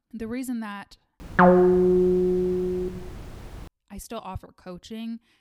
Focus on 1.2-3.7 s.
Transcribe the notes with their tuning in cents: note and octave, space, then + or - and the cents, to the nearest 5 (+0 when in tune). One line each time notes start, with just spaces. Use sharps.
F#3 -30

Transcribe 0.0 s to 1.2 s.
The reason that